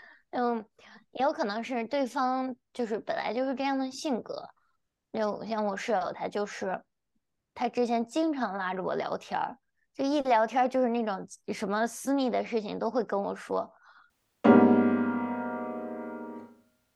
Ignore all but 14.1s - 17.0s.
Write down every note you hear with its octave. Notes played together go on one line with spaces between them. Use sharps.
G#2 G3 A#3 B3 C#4